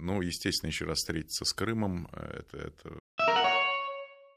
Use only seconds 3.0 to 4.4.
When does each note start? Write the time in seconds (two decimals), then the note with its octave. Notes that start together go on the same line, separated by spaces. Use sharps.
3.19 E5
3.28 A#4
3.36 F#5
3.44 C#5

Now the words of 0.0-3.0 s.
Ну, естественно, еще раз встретиться с Крымом, это, это